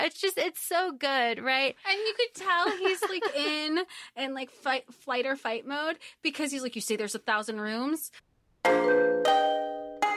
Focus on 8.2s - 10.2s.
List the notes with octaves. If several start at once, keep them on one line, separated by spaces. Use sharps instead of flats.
F3 A#3 D4 G#4 C5
B4 G6
D#5 G5
G#4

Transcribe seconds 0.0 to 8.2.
It's just, it's so good, right? And you could tell he's like in and like fight, flight or fight mode because he's like, you say there's a thousand rooms.